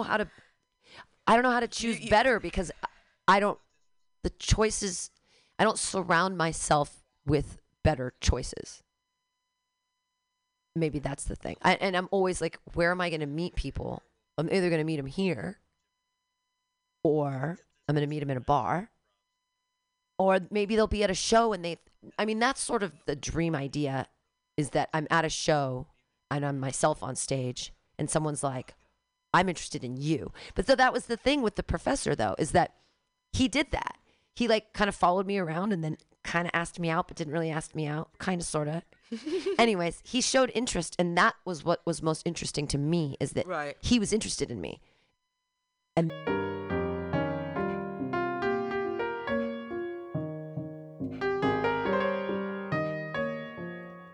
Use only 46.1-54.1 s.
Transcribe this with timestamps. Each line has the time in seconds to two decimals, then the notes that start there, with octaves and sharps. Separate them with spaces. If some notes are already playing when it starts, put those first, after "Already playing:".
Already playing: D#3 C#5
46.27 G2 A#4
46.70 F2 G4
47.13 D#3 C#4
47.56 G3 F4
47.99 C3
48.13 F4
48.42 A#2 G4
48.71 G4
48.85 F4
48.99 A#4
49.27 A#3 C#5
49.71 F4
50.14 D#3
50.57 D#3
51.00 G#1
51.21 G4
51.42 G#1 G#4
51.64 A#4
51.85 G3 C#5
51.93 C5
52.00 C#5
52.29 G3
52.72 D#3 D#5
53.14 A#3 C#5
53.57 F3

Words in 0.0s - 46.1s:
how to. I don't know how to choose better because I don't. The choices. I don't surround myself with better choices. Maybe that's the thing. I, and I'm always like, where am I going to meet people? I'm either going to meet them here, or I'm going to meet them in a bar, or maybe they'll be at a show and they. I mean, that's sort of the dream idea, is that I'm at a show and I'm myself on stage, and someone's like, I'm interested in you. But so that was the thing with the professor, though, is that he did that. He like kind of followed me around and then kind of asked me out, but didn't really ask me out, kind of, sort of. Anyways, he showed interest, and that was what was most interesting to me is that Right. he was interested in me, and